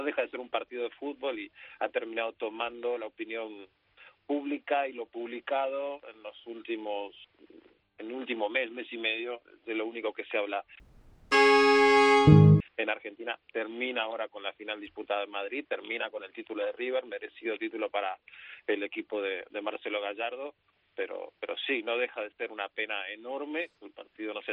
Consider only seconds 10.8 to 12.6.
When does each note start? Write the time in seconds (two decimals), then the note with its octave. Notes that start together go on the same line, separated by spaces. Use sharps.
11.32 C#4 G#4
12.27 G#2 D#3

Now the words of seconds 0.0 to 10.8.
deja de ser un partido de fútbol y ha terminado tomando la opinión pública y lo publicado en los últimos en el último mes, mes y medio, de lo único que se habla